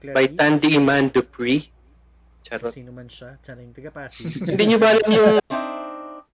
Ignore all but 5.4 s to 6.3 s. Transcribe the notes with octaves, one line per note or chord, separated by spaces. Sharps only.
A3 C4 D4 D#4 C5 E5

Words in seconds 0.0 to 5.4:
Clarice. By Tandy Iman Dupree. Charot. Sino man siya? Charing taga Pasig. Hindi niyo ba alam yung,